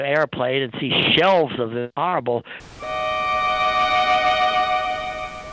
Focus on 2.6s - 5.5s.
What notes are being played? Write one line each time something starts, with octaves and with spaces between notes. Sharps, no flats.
D#5 F#5 D6